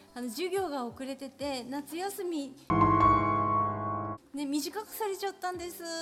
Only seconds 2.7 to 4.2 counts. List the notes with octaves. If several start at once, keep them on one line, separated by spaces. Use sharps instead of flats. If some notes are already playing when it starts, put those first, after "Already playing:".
Already playing: G#2 E3 C6 C#6
C6
C#6